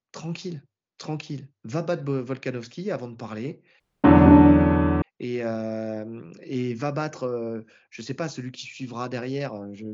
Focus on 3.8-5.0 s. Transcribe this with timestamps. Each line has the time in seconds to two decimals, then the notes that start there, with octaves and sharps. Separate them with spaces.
4.04 E2 D3 F#3 D4
4.26 D4